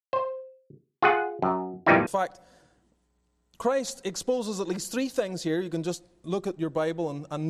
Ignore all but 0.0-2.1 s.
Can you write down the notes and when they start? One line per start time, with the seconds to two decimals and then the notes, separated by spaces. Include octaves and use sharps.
0.13 C5
1.02 F4 G#4 F#5
1.42 F#2
1.86 F2 A#2 E3 G3 D#4 E4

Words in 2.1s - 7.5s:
fact, Christ exposes at least three things here. You can just look at your Bible and, and